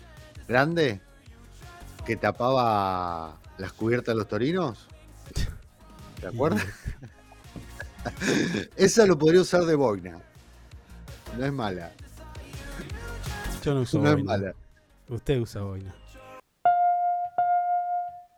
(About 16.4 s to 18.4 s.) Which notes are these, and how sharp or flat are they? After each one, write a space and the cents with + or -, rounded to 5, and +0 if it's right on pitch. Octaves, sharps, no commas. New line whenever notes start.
F5 +20
F5 +25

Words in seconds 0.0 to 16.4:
grande que tapaba las cubiertas de los torinos? ¿Te acuerdas? Esa lo podría usar de boina. No es mala. Yo no uso No es boina. mala. Usted usa boina.